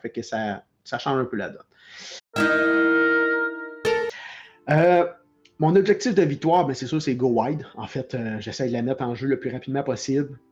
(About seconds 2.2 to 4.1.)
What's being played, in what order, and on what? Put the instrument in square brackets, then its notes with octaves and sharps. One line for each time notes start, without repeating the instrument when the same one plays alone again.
[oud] D#4 E4 E5 [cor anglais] A#4
[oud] A4 A#4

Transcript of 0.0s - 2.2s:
Fait que ça, ça change un peu la donne.